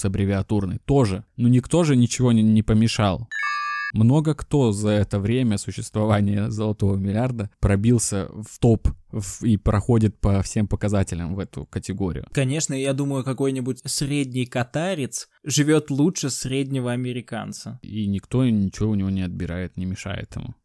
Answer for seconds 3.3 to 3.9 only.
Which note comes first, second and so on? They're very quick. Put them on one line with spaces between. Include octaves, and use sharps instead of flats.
A6 G#6 C#7 D6 C#6